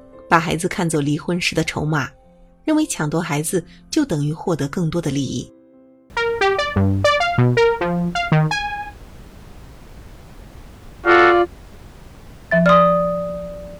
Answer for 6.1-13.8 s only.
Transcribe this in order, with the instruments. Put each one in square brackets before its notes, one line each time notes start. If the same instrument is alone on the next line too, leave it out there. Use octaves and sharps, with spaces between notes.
[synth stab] A#4
G4
D5
G2
D5
F5
B2
A#4
F3
F5
D#3
G#5
[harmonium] F4 D5 [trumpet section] F#4 A4 F5
[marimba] F3 E5 A6
[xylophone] D5 D#6 [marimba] C6 F6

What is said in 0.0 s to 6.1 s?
把孩子看作离婚时的筹码，认为抢夺孩子就等于获得更多的利益。